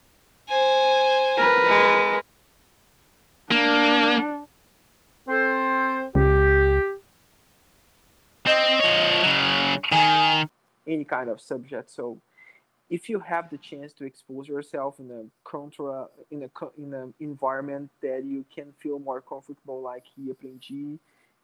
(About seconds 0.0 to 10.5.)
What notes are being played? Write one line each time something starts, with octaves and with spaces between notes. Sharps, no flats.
C5 G#5
A#4 B4
G#3
A#3 D4
C4 A4 C5
C#2 G4
C4 D#5
F3 C#5
C#3 F#3
D#3 G#5